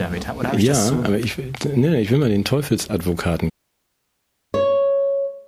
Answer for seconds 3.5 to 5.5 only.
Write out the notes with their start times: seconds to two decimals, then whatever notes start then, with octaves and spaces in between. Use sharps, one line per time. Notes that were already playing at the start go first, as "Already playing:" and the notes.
4.54 C#5